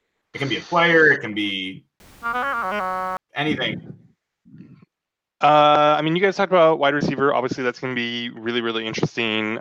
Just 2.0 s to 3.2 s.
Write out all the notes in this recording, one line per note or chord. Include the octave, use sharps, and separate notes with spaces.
A#3
B3
C#4
A#3
F#3
G#3
F#3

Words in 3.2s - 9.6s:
anything. Uh, I mean, you guys talked about wide receiver. Obviously, that's going to be really, really interesting.